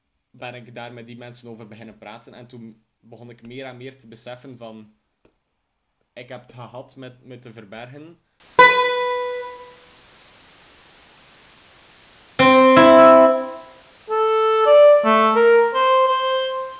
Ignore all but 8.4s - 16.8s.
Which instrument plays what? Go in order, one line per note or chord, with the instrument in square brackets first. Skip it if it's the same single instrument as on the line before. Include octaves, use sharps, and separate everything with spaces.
[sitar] B4
[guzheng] C4
E4
[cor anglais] A4
D5
A3
A#4
C5
C5